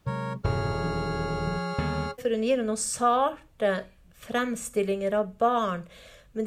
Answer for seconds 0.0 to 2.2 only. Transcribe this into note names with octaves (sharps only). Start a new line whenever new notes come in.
C3 F#3 G#3 A#4 C#5
D#1 E2 G2 C3 G#4 C#5 F6
E3 F#3 D4
F3
D#2 D3 G3 B3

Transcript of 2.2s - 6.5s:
for hun gir noen sarte fremstillinger av barn. Men